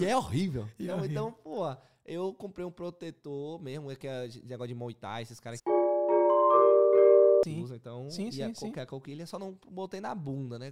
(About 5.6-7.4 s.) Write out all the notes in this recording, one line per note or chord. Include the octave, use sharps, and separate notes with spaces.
F4 G#4 D5 G#5
F4 G#4 D5 A#5
C6
G4 A#4 D5 D6
G4 A#4 D5